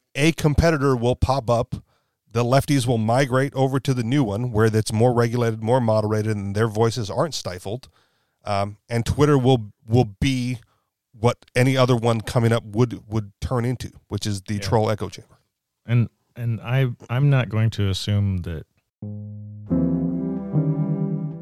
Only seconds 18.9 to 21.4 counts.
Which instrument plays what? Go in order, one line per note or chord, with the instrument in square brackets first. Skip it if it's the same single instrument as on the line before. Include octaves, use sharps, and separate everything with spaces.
[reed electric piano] G#2
[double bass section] D#2 E3 [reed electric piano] F3 C4
[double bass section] E3 G3
[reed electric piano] D3 D#3 C#4